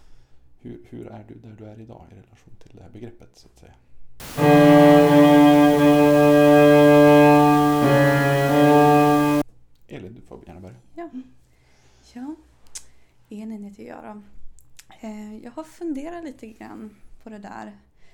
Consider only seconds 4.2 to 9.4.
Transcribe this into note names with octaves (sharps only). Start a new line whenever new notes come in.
D3 E3
D3
D3
C#3
D3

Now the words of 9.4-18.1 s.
Elin, du får gärna börja. Ja, ja. Elin heter jag då. Eh, jag har funderat lite grann på det där